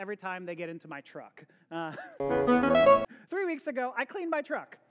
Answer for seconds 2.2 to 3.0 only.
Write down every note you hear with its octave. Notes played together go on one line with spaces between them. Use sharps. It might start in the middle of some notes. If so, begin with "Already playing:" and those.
Already playing: C#3
E2 B3
E2 B3
E3 C#4
C#5
E5
A2
C#5